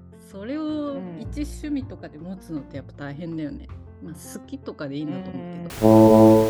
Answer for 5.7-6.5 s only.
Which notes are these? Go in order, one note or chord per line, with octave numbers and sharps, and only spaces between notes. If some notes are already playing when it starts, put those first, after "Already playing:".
A2
A2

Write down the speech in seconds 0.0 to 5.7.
それをうん。一趣味とかで持つのってやっぱ大変だよね。まあ好きとかでいいんだと思うけど。